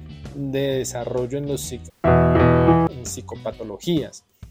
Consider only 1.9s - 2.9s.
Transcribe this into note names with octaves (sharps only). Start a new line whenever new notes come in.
E2 B2 E5
E2 B2
E3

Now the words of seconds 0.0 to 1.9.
de desarrollo en, los,